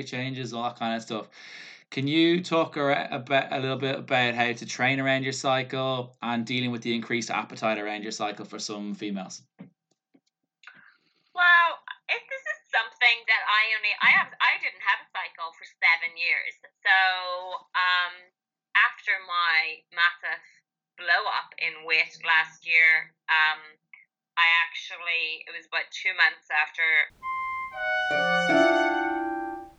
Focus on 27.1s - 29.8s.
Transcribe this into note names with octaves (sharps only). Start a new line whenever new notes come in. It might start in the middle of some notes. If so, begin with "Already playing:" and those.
C6
D#5 F#5
F3 D5
D4 E4 F4 G5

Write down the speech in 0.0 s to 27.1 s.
changes, all that kind of stuff. Can you talk a, a, a little bit about how to train around your cycle and dealing with the increased appetite around your cycle for some females? Well, if this is something that I only I have I didn't have a cycle for seven years. So um, after my massive blow up in weight last year, um, I actually it was about two months after